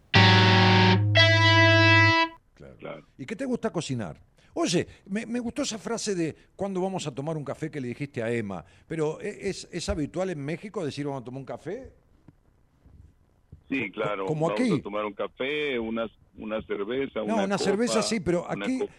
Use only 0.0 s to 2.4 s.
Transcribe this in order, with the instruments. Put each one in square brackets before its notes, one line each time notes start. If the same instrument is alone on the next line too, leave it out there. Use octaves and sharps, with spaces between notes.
[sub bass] G#2 [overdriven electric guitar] F#3 G4
[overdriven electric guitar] E4 E5